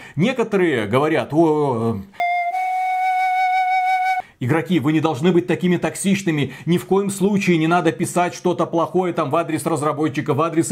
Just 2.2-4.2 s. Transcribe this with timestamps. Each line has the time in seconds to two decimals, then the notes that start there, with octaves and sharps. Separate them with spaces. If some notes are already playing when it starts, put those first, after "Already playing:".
Already playing: F5
2.52 F#5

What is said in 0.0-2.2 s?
Некоторые говорят, о,